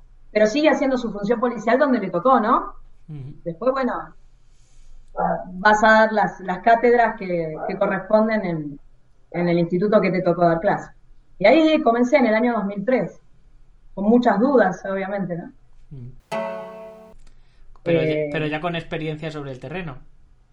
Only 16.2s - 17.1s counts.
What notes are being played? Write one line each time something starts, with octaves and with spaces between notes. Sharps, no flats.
F#3 A3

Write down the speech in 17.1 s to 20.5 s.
Pero, Eh, ya, pero ya con experiencia sobre el terreno.